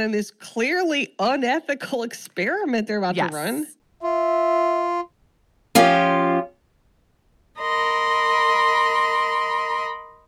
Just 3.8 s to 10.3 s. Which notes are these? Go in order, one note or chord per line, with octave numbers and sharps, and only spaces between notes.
F4 E5
F3 C#4 F4 G4
A#4 D#5 B5 C6